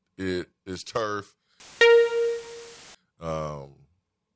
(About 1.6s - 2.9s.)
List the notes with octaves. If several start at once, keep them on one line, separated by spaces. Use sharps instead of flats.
A#4